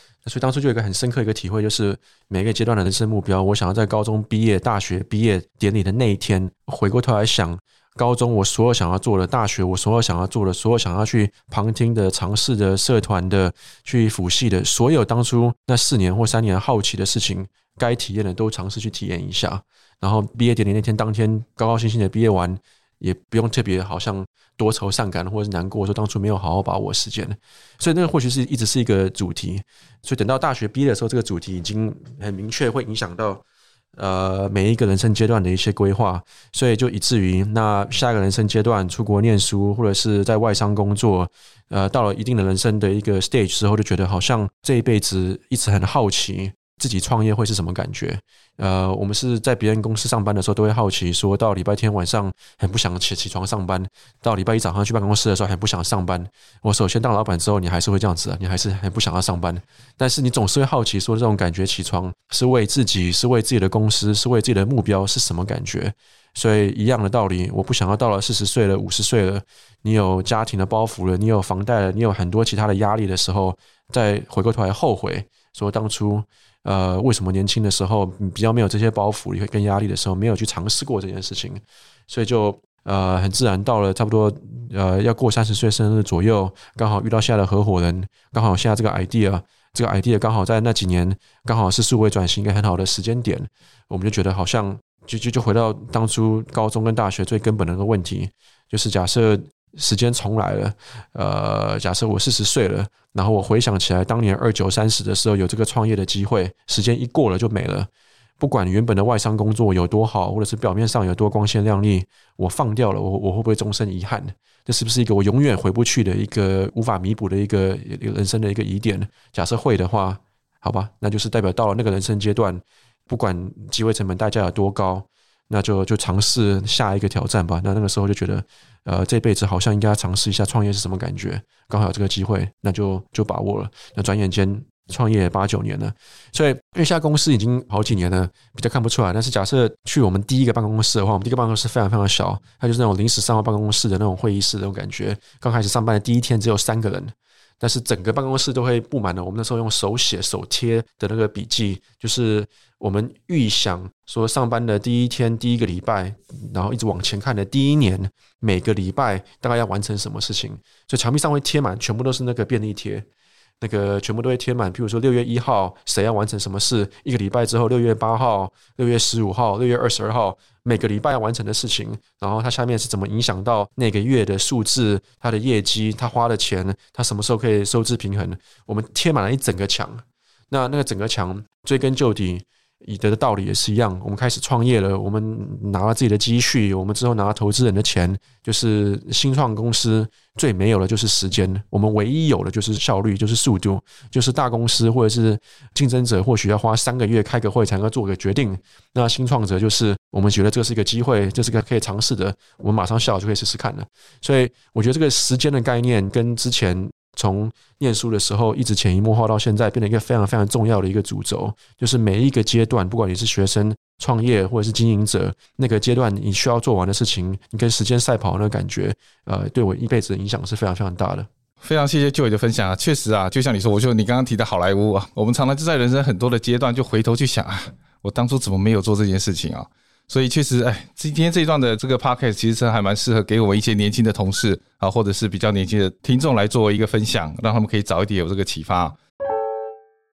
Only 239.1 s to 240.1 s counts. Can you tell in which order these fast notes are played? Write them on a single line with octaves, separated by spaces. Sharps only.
C#5 G5 A4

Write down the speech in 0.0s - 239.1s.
所以当初就有一个很深刻一个体会，就是每个阶段的人生目标，我想要在高中毕业、大学毕业典礼的那一天，回过头来想。高中我所有想要做的，大学我所有想要做的，所有想要去旁听的、尝试的、社团的、去辅系的，所有当初那四年或三年好奇的事情，该体验的都尝试去体验一下。然后毕业典礼那天当天，高高兴兴的毕业完，也不用特别好像多愁善感或者是难过，说当初没有好好把握时间。所以那个或许是一直是一个主题。所以等到大学毕业的时候，这个主题已经很明确，会影响到。呃，每一个人生阶段的一些规划，所以就以至于那下一个人生阶段出国念书，或者是在外商工作，呃，到了一定的人生的一个 stage 之后，就觉得好像这一辈子一直很好奇。自己创业会是什么感觉？呃，我们是在别人公司上班的时候，都会好奇，说到礼拜天晚上很不想起起床上班，到礼拜一早上去办公室的时候很不想上班。我首先当老板之后，你还是会这样子啊，你还是很不想要上班，但是你总是会好奇，说这种感觉起床是为自己，是为自己的公司，是为自己的目标是什么感觉？所以一样的道理，我不想要到了四十岁了、五十岁了，你有家庭的包袱了，你有房贷了，你有很多其他的压力的时候，再回过头来后悔，说当初。呃，为什么年轻的时候比较没有这些包袱跟压力的时候，没有去尝试过这件事情？所以就呃很自然到了差不多 呃要过三十岁生日左右，刚好遇到现在的合伙人，刚好现在这个 idea，这个 idea 刚好在那几年刚好是数位转型一个很好的时间点，我们就觉得好像就就就回到当初高中跟大学最根本的一个问题，就是假设。时间重来了，呃，假设我四十岁了，然后我回想起来，当年二九三十的时候有这个创业的机会，时间一过了就没了。不管原本的外商工作有多好，或者是表面上有多光鲜亮丽，我放掉了，我我会不会终身遗憾？这是不是一个我永远回不去的一个无法弥补的一个人生的一个疑点？假设会的话，好吧，那就是代表到了那个人生阶段，不管机会成本代价有多高。那就就尝试下一个挑战吧。那那个时候就觉得，呃，这辈子好像应该尝试一下创业是什么感觉。刚好有这个机会，那就就把握了。那转眼间创业八九年了，所以因为现在公司已经好几年了，比较看不出来。但是假设去我们第一个办公室的话，我们第一个办公室非常非常小，它就是那种临时上到办公室的那种会议室那种感觉。刚开始上班的第一天只有三个人。但是整个办公室都会布满了我们那时候用手写手贴的那个笔记，就是我们预想说上班的第一天、第一个礼拜，然后一直往前看的第一年，每个礼拜大概要完成什么事情，所以墙壁上会贴满，全部都是那个便利贴。那个全部都会贴满，譬如说六月一号谁要完成什么事，一个礼拜之后六月八号、六月十五号、六月二十二号，每个礼拜要完成的事情，然后它下面是怎么影响到那个月的数字、它的业绩、它花的钱、它什么时候可以收支平衡，我们贴满了一整个墙。那那个整个墙追根究底。以德的道理也是一样，我们开始创业了，我们拿了自己的积蓄，我们之后拿了投资人的钱，就是新创公司最没有的就是时间，我们唯一有的就是效率，就是速度，就是大公司或者是竞争者或许要花三个月开个会才能做个决定，那新创者就是我们觉得这是一个机会，这是个可以尝试的，我们马上下就可以试试看了。所以我觉得这个时间的概念跟之前。从念书的时候一直潜移默化到现在，变成一个非常非常重要的一个主轴，就是每一个阶段，不管你是学生、创业或者是经营者，那个阶段你需要做完的事情，你跟时间赛跑那个感觉，呃，对我一辈子的影响是非常非常大的。非常谢谢 Joe 的分享啊，确实啊，就像你说，我就你刚刚提的好莱坞啊，我们常常就在人生很多的阶段，就回头去想啊，我当初怎么没有做这件事情啊？所以确实，哎，今天这一段的这个 podcast 其实还蛮适合给我们一些年轻的同事啊，或者是比较年轻的听众来作为一个分享，让他们可以早一点有这个启发。